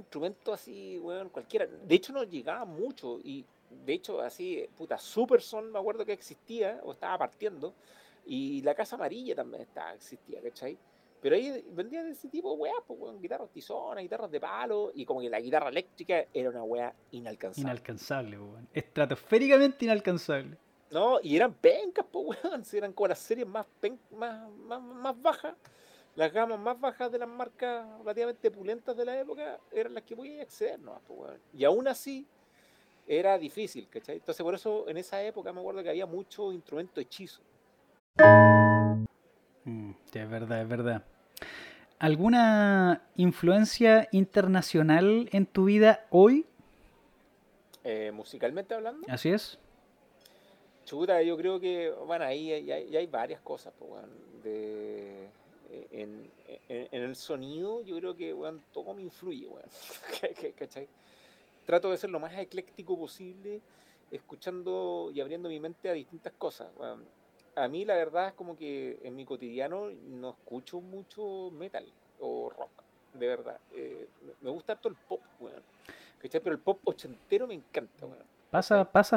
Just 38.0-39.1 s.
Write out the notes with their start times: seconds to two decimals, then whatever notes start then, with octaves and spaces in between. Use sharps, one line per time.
38.19 A2 D#4 G#4 B5 A6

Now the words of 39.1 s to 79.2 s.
Mm, es verdad, es verdad. ¿Alguna influencia internacional en tu vida hoy? Eh, musicalmente hablando. Así es. Chuta, yo creo que, bueno, ahí hay, varias cosas, pues, bueno, de, en, el sonido, yo creo que, bueno, todo me influye, bueno, ¿cachai? Trato de ser lo más ecléctico posible, escuchando y abriendo mi mente a distintas cosas, bueno a mí la verdad es como que en mi cotidiano no escucho mucho metal o rock, de verdad. Eh, me gusta todo el pop, weón. Pero el pop ochentero me encanta, weón. Pasa, pasa